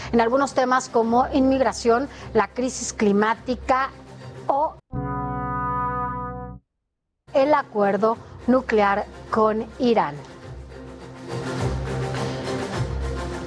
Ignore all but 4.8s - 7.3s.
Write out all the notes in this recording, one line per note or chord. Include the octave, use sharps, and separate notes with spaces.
B1 C#3 B3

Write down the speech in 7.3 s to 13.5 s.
el acuerdo nuclear con Irán.